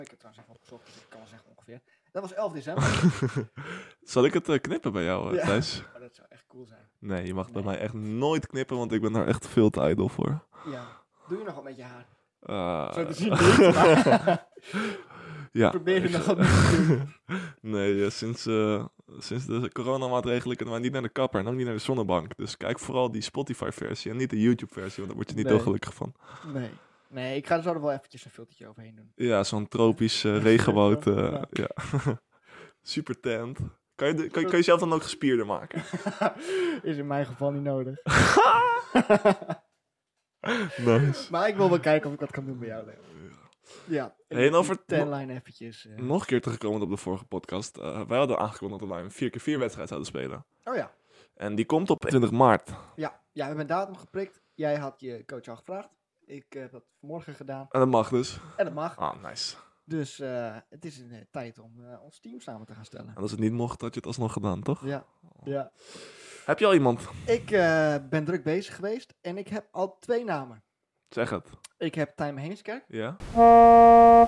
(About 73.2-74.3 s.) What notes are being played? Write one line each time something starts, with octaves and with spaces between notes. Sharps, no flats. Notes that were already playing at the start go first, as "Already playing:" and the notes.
A#3